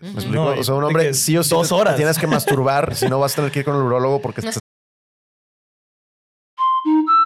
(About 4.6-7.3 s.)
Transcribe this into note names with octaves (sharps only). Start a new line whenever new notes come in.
C6
D#4
E6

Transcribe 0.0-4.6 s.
¿Me explico? o sea, un hombre sí o sí dos horas. tienes que masturbar, si no vas a tener que ir con el urologo porque se